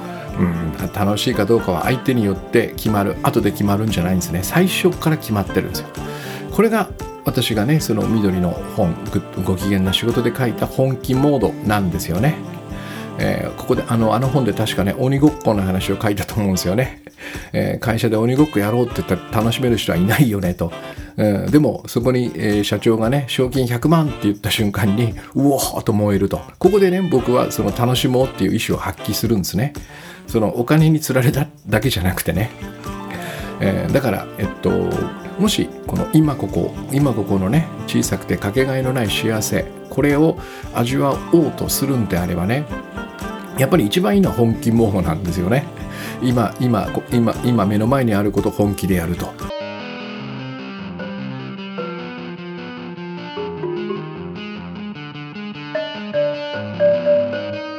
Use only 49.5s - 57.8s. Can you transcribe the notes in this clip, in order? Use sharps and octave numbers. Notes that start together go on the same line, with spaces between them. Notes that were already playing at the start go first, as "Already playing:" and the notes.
Already playing: D#4 D5
G#3
B3
G#3
C3
C4
G3
F2
G3 C5
C3
G3
G3
F3 B4
B3
F3
F3
B3
F3
F3
D4
F2 G#4
D#3
F4
G#3
G4
D#3
F2
G#3
F2
G#3
D3
D3
G#3
D3
D4 D#5
G#3
D3 D5
D4
G#2 C5
F3
D5
B3
D5
G#2
D#4 C5
D#4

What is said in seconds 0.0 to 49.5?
うん、楽しいかどうかは相手によって決まる後で決まるんじゃないんですね。最初から決まってるんですよ。これが私がねその緑の本ご機嫌な仕事で書いた本気モードなんですよね。えー、ここであのあの本で確かね鬼ごっこの話を書いたと思うんですよね、えー、会社で鬼ごっこやろうって言ったら楽しめる人はいないよねと、うん、でもそこに、えー、社長がね賞金100万って言った瞬間にうおーと燃えると。ここでね僕はその楽しもうっていう意思を発揮するんですね。そのお金につられただけじゃなくてね、えだからえっともしこの今ここ今ここのね小さくてかけがえのない幸せこれを味わおうとするんであればねやっぱり一番いいのは本気模倣なんですよね。今今今今目の前にあること本気でやると、